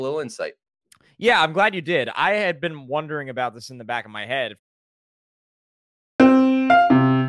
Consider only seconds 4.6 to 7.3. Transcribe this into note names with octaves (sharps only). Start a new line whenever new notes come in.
C4
F5
C3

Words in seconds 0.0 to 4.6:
little insight yeah i'm glad you did i had been wondering about this in the back of my head if